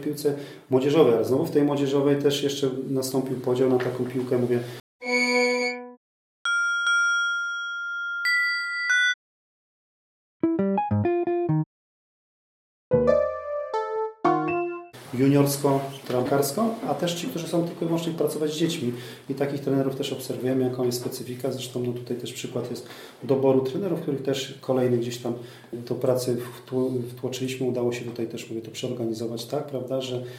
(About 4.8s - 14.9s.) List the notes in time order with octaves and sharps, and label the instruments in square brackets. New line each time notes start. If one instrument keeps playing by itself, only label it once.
[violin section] B3 B4 C#7 D7
[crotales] F6
F6
B6
F#6
[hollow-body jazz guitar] E4
G3
G#5
G#2
F4
F4
D#3
[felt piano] D#2 B4
[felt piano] C5 D#5 [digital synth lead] D5
[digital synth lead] A4
[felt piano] D#3 F#5 C#6 [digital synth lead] F4
[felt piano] E7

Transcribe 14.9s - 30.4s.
juniorsko-tramkarską, a też ci, którzy są tylko i wyłącznie pracować z dziećmi. I takich trenerów też obserwujemy, jaką jest specyfika. Zresztą no, tutaj też przykład jest doboru trenerów, których też kolejny gdzieś tam do pracy wtłoczyliśmy. Udało się tutaj też, mówię, to przeorganizować tak, prawda, że